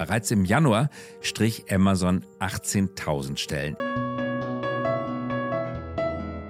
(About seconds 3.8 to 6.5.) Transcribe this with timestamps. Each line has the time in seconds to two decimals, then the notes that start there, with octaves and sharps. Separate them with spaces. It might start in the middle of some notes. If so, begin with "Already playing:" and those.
Already playing: B3 C#5
3.96 B2
4.18 B3 C#5
4.41 B2
4.63 B3 C#5
4.85 B2 E5
5.07 B3
5.30 B2 C#5
5.52 E3 E5
5.74 E2
5.97 E2 E5
6.19 G#3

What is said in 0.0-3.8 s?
Bereits im Januar strich Amazon 18.000 Stellen.